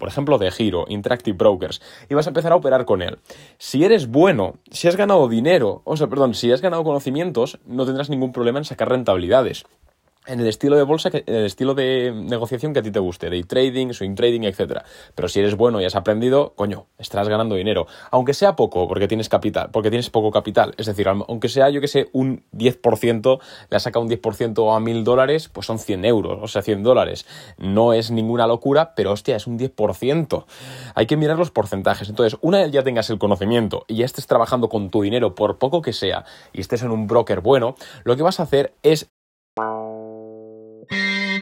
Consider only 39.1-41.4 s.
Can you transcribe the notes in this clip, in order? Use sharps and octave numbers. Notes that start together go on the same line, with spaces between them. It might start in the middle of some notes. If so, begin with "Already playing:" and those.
A2 F#5
G3 A#6 C7